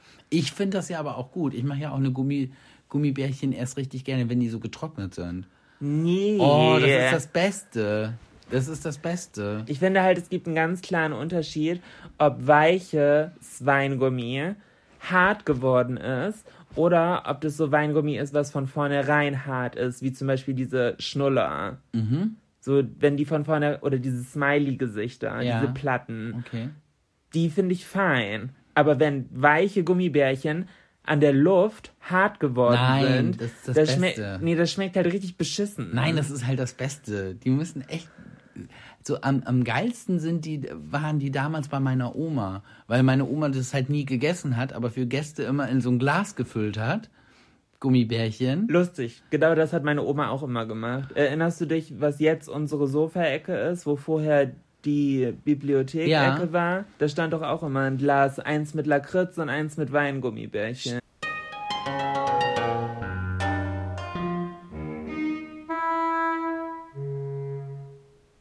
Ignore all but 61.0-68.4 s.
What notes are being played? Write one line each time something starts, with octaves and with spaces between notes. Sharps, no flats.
D#5
G#5
C6
C#3
E5
C#4
B2
A#5
A#2
F#2
G3 D4 D#4
F4
F3
D#2
D#4
E4
C#3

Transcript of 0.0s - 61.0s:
Ich finde das ja aber auch gut. Ich mache ja auch eine Gummi Gummibärchen erst richtig gerne, wenn die so getrocknet sind. Nee. Oh, das ist das Beste. Das ist das Beste. Ich finde halt, es gibt einen ganz klaren Unterschied, ob weiches Weingummi hart geworden ist oder ob das so Weingummi ist, was von vornherein hart ist, wie zum Beispiel diese Schnuller. Mhm. So, wenn die von vorne, oder diese Smiley-Gesichter, Ja. diese Platten, Okay. die finde ich fein. Aber wenn weiche Gummibärchen an der Luft hart geworden Nein, sind, das ist das schmeckt, Beste. nee, das schmeckt halt richtig beschissen. Nein, das ist halt das Beste. Die müssen echt. So am, am geilsten sind die, waren die damals bei meiner Oma, weil meine Oma das halt nie gegessen hat, aber für Gäste immer in so ein Glas gefüllt hat. Gummibärchen. Lustig, genau das hat meine Oma auch immer gemacht. Erinnerst du dich, was jetzt unsere Sofaecke ist, wo vorher die Bibliothek-Ecke Ja. war? Da stand doch auch immer ein Glas, eins mit Lakritz und eins mit Weingummibärchen.